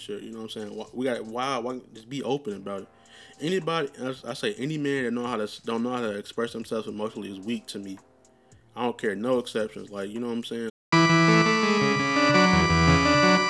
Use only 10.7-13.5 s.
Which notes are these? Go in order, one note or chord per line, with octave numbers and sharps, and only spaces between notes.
E3 B5 D6
E3
A3
A3
G#3
C#3
C#3
D4
F#3 B5 D6
E2
E2
C#3
D4
F#3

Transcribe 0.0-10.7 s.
shit you know what i'm saying? We got why, why just be open about it? Anybody i say any man that know how to don't know how to express themselves emotionally is weak to me. I don't care no exceptions like you know what i'm saying?